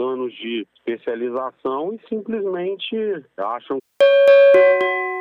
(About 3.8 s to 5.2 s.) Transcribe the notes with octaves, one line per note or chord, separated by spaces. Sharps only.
C#5
C#5
F#4
F#4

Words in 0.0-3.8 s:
anos de especialização e simplesmente acham